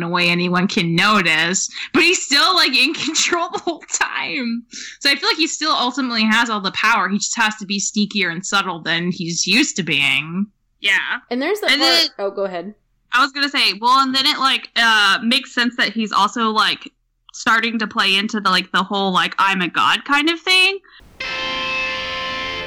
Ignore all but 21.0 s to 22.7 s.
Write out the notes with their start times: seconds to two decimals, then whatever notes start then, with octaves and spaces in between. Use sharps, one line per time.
21.21 A4 C5